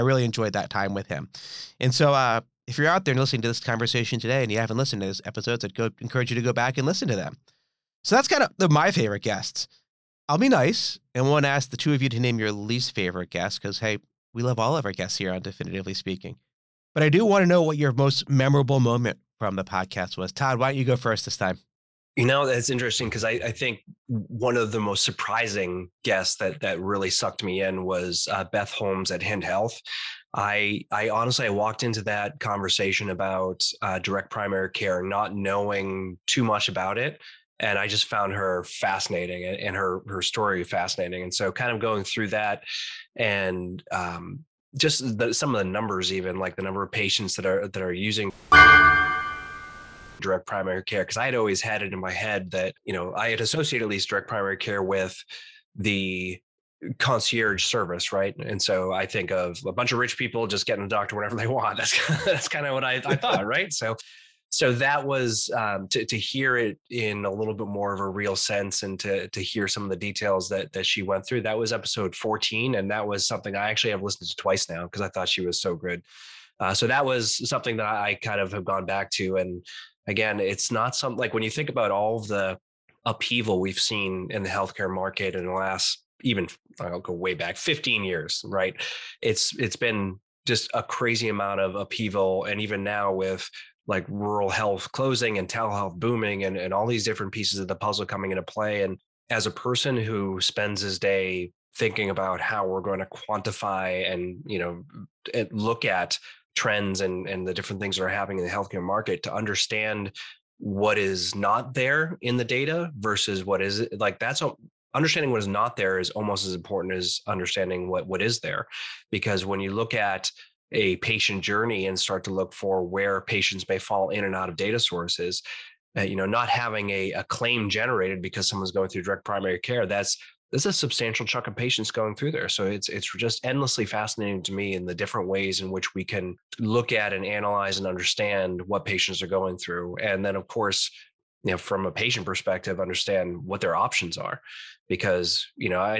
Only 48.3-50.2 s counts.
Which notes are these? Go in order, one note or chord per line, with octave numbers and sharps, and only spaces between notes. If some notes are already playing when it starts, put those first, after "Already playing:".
D6 F#6 G6 C7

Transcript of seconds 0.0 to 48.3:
really enjoyed that time with him. And so, uh, if you're out there and listening to this conversation today and you haven't listened to those episodes, I'd go encourage you to go back and listen to them. So that's kind of my favorite guests. I'll be nice and want to ask the two of you to name your least favorite guest because, hey, we love all of our guests here on Definitively Speaking. But I do want to know what your most memorable moment from the podcast was. Todd, why don't you go first this time? You know, that's interesting because I, I, think one of the most surprising guests that that really sucked me in was uh, Beth Holmes at Hint Health. I I honestly I walked into that conversation about uh, direct primary care not knowing too much about it, and I just found her fascinating and, and her her story fascinating. And so, kind of going through that and um, just the, some of the numbers even like the number of patients that are that are using